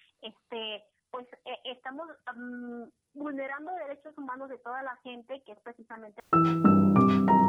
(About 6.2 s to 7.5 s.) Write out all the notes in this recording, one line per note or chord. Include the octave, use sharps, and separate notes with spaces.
E3 E6
G2 E6
C3 D6
A#5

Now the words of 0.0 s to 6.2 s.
este, pues eh, estamos mm, vulnerando derechos humanos de toda la gente que es precisamente